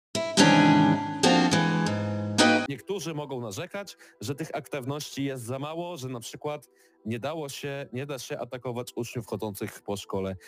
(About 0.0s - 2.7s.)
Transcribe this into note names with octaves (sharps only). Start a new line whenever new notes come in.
E4
G#2 C3 D#3 E3 C#4 D4
F3 A#3 C4 D4 F4 F#4
E3 G#3
G#2
A#3 D#4 F#4 B4 D#5 G5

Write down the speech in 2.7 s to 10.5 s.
Niektórzy mogą narzekać, że tych aktywności jest za mało, że na przykład nie dało się, nie da się atakować uczniów chodzących po szkole.